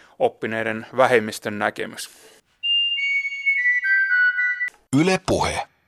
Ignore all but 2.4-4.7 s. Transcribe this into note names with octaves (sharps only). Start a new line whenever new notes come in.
F7
C#7
B6
G6
F#6
B6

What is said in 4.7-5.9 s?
Yle puhe.